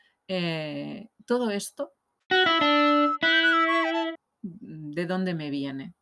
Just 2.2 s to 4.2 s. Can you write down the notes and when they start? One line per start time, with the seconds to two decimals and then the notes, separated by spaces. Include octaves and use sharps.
2.31 F#4 F#6
2.46 E4 E6
2.61 D4
3.23 E4 F#6
3.33 G6
3.43 F#6
3.53 E6
3.68 C#6
3.84 G5
3.93 A5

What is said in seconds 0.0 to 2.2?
eh, todo esto,